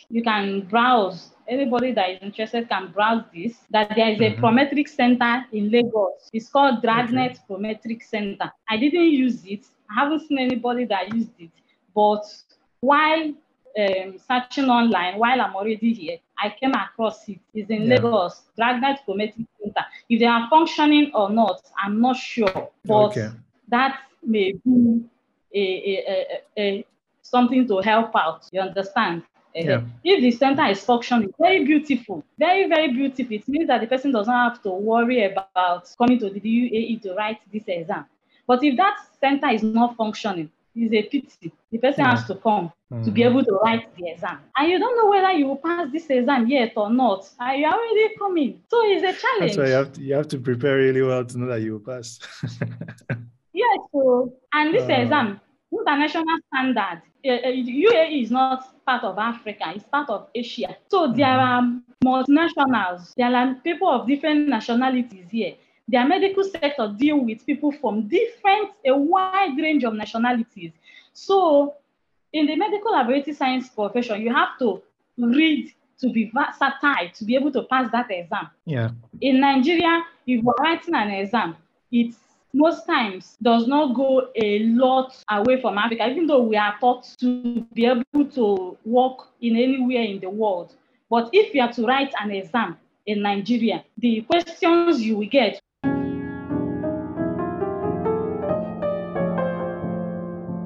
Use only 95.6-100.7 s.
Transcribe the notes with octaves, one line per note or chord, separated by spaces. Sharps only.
F#1 E2 B2 C#4
F#1 E2 B2 D4
D#4
F#1 E2 B2 E4
F4
G4
F#1 E2 B2 G#4
A4
D5
A#1 A2 F3 D#5
D5
A#1 A2 F3 C#5
C5
C5
A#1 A2 F3
A2 F3